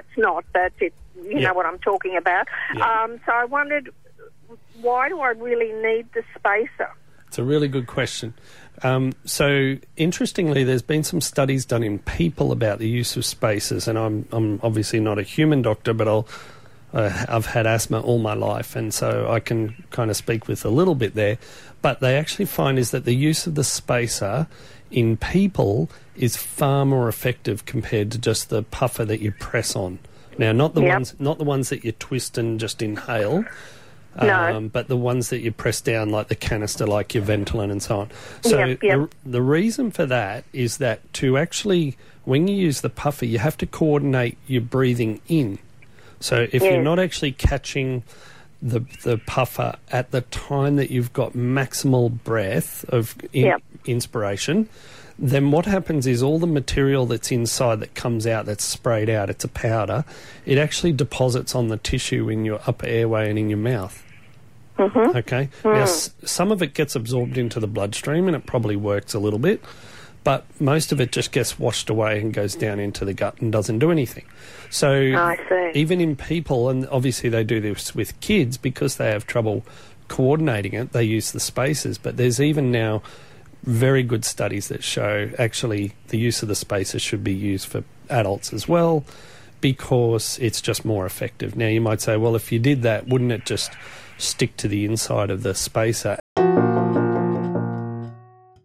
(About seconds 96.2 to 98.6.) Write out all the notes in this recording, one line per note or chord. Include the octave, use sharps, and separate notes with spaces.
F3 F#4
A#2
F3
A#2
F3
F3
A#2